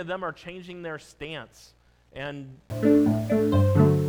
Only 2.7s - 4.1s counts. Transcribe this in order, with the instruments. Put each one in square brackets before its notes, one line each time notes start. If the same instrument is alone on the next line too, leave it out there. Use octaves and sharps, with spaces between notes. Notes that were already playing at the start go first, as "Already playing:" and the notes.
Already playing: [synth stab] A2 D4 C5
A3 D4
A2
A3 D4
G2 C5
D3 F#3 A3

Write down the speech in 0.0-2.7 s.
of them are changing their stance, and